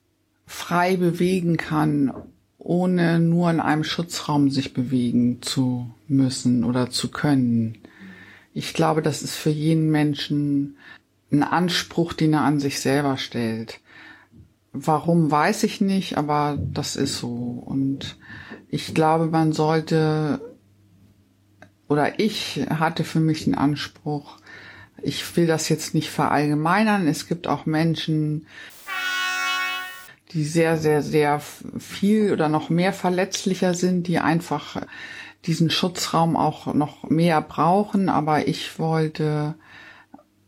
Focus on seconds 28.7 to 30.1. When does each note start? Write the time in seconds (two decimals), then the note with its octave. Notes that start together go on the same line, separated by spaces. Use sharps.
28.89 C#4 F#4